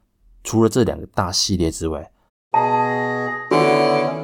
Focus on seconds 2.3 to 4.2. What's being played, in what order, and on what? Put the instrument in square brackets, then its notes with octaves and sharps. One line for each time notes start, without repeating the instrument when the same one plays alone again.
[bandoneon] B2 G#4 [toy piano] A5 [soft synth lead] A#6
[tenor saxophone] D3 [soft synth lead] D#3 [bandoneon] B3 C#4 E4 [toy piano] F#4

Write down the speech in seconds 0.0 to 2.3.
除了这两个大系列之外，